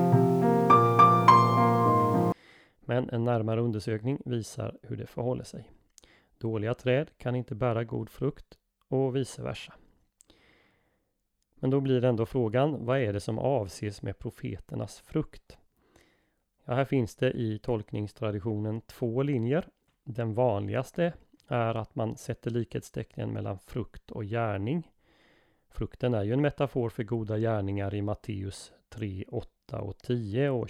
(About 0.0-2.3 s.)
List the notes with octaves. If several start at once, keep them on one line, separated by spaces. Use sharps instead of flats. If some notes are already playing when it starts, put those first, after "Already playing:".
Already playing: C3 F3
C3
A#3
A#2 D6
F3 D6
A#2 C6
A#3
G#2
F3